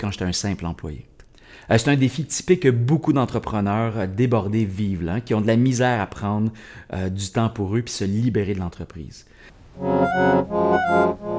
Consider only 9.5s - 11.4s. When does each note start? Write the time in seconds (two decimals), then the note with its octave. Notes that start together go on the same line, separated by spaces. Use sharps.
9.75 F2 C#3 F#3
10.01 F5
10.11 F2 C#3 F#3 F#5
10.47 F#2 F3 G#3
10.71 F#5
10.82 F#2 F3 G#3 F5
11.18 A#2 F3 G#3